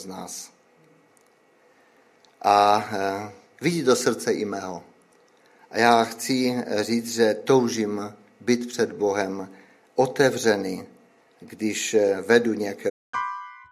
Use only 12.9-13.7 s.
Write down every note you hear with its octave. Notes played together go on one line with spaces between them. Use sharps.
B5 C6 D6 F#6 G6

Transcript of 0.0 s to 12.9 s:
z nás a eh, vidí do srdce i mého. A já chci říct, že toužím být před Bohem otevřený, když vedu nějaké